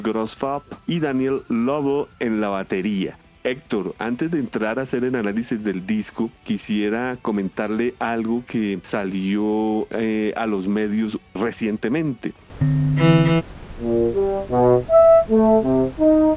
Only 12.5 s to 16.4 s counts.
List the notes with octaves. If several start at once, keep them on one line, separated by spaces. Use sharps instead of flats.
D3 C4
E3
A#2
G3
B2
E5
A3
C3
D#4